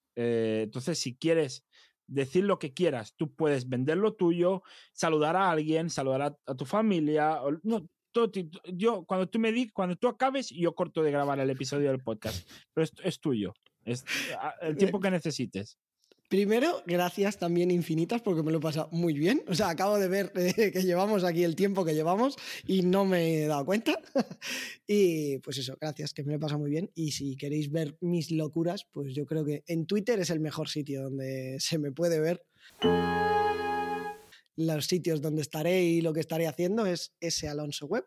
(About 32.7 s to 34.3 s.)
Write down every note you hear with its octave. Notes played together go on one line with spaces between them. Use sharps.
F2 G#4 G#5 F#7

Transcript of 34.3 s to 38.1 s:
Los sitios donde estaré y lo que estaré haciendo es ese Alonso Web.